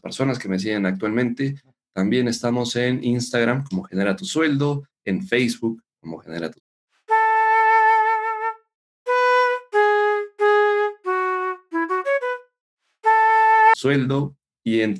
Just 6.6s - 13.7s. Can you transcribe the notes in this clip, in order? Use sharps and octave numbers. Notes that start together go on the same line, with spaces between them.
A4
B4
G#4
G#4
F#4
E4
F#4
C#5
B4
A4